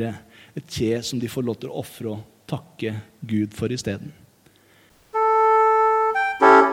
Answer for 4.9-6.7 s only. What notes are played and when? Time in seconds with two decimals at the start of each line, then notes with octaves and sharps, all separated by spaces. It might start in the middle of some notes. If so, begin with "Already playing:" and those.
5.14 A4
6.15 G5
6.41 C#4 E4 G4 A4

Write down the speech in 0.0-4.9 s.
det et kje som de får lov til å ofre og takke Gud for isteden.